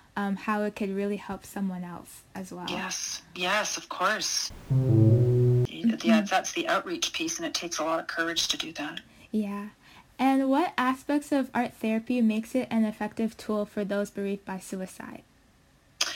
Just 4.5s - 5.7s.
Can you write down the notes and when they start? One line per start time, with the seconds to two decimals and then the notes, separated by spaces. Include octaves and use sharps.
4.70 C3
4.89 A2
5.09 B2